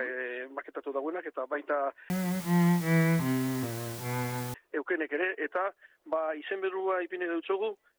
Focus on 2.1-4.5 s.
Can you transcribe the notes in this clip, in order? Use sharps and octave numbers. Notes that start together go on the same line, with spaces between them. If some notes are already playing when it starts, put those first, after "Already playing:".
Already playing: F#3
F3
E3
C3
A#2
B2